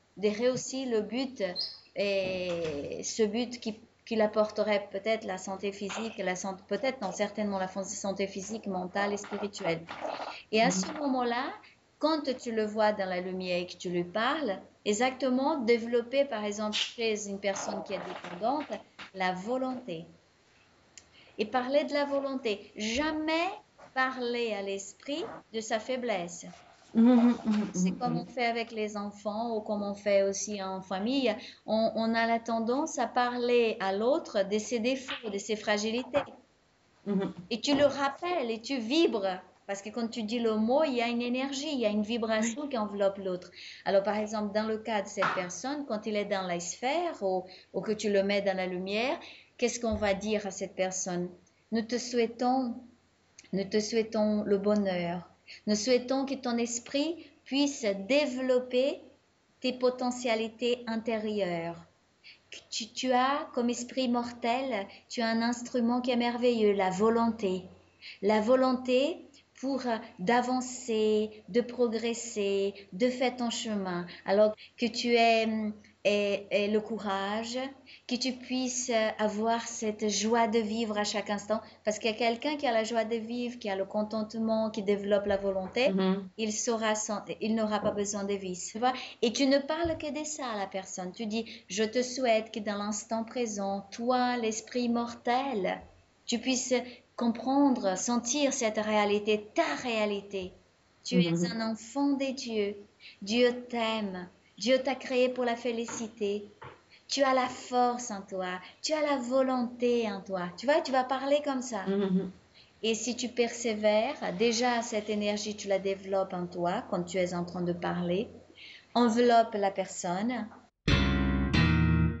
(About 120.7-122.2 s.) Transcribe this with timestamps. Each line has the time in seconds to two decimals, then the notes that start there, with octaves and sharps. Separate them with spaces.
120.88 C2 F2 C#3
121.53 E2 A#2 D#3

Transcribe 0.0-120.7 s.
de réussir le but, et ce but qui, qui l'apporterait peut-être la santé physique, la santé, peut-être non, certainement la santé physique, mentale et spirituelle. Et à ce moment-là, quand tu le vois dans la lumière et que tu lui parles, exactement développer par exemple chez une personne qui est dépendante la volonté. Et parler de la volonté, jamais parler à l'esprit de sa faiblesse. Mhm, mhm, mhm, C'est comme on fait avec les enfants ou comme on fait aussi en famille. On, on a la tendance à parler à l'autre de ses défauts, de ses fragilités. Et tu le rappelles et tu vibres. Parce que quand tu dis le mot, il y a une énergie, il y a une vibration qui enveloppe l'autre. Alors, par exemple, dans le cas de cette personne, quand il est dans la sphère ou, ou que tu le mets dans la lumière, qu'est-ce qu'on va dire à cette personne? Nous te souhaitons, nous te souhaitons le bonheur. Nous souhaitons que ton esprit puisse développer tes potentialités intérieures. Tu, tu as comme esprit mortel, tu as un instrument qui est merveilleux, la volonté. La volonté pour d'avancer, de progresser, de faire ton chemin. Alors que tu aies, aies le courage, que tu puisses avoir cette joie de vivre à chaque instant. Parce qu'il y a quelqu'un qui a la joie de vivre, qui a le contentement, qui développe la volonté, Mhm. il saura, sans- il n'aura pas besoin de. Tu vois? Et tu ne parles que de ça à la personne. Tu dis, je te souhaite que dans l'instant présent, toi, l'esprit mortel, tu puisses comprendre, sentir cette réalité, ta réalité. Tu es Mhm. un enfant de Dieu. Dieu t'aime. Dieu t'a créé pour la félicité. Tu as la force en toi. Tu as la volonté en toi. Tu vois, tu vas parler comme ça. Mhm. Et si tu persévères, déjà cette énergie, tu la développes en toi quand tu es en train de parler. Enveloppe la personne.